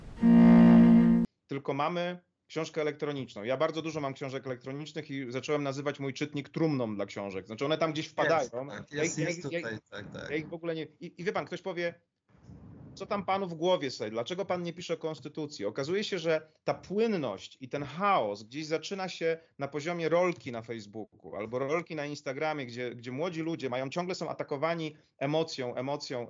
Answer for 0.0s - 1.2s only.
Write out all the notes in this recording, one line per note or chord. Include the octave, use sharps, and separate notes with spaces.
F3 A#3